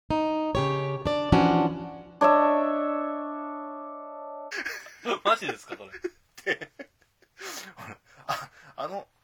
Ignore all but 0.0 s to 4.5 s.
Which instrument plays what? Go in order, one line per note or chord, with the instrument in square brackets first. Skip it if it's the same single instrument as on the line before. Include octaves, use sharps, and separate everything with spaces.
[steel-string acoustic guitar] D#4
C#3 G4 C#5
D4 D5
E3 F3 C#4 D4 F#4
[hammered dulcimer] D4 C#5 D#5 E5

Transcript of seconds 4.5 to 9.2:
マジですかそれ。ああの